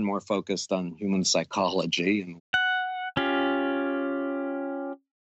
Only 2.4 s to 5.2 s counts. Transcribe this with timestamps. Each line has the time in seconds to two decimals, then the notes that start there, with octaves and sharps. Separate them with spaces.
2.54 F#5
3.17 C#4 F4 G4